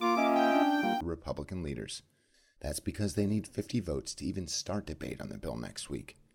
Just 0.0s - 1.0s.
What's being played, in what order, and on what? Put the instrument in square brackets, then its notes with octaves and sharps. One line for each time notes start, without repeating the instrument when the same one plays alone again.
[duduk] A#3 [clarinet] F4 [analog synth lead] D6
[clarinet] C#4 [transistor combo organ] F4 D#5 E5
[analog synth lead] G5
[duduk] D4
[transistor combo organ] G3 F4 [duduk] A#3